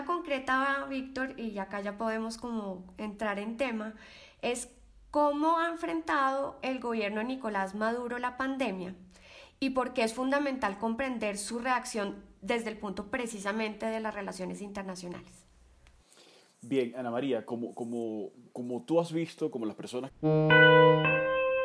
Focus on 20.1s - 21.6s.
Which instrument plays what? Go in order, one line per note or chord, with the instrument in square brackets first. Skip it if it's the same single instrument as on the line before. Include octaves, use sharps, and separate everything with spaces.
[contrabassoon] D#3
[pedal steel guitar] B4
C5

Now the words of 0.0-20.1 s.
concreta, Víctor, y acá ya podemos como entrar en tema, es cómo ha enfrentado el gobierno de Nicolás Maduro la pandemia y por qué es fundamental comprender su reacción desde el punto precisamente de las relaciones internacionales. Bien, Ana María, como, como, como tú has visto, como las personas